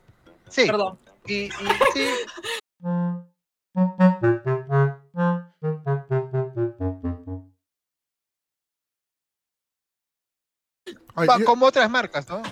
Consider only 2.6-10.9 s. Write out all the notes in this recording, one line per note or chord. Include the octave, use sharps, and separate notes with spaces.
F3
F#3
F#3
A#2
C3
C#3
F3
D#3
C#3
C3
C3
A#2
F#2
F2
F#2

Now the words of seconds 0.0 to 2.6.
Sí, Perdón. y, y sí,